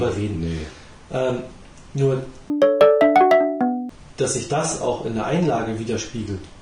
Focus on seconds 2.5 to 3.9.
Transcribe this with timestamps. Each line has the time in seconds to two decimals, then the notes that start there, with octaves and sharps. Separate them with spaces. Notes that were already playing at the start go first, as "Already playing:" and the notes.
Already playing: D4
2.62 A4 C#5
2.81 A4 D5
3.01 D4 E5
3.16 F#5
3.21 F#4
3.31 E5
3.40 D4
3.61 B3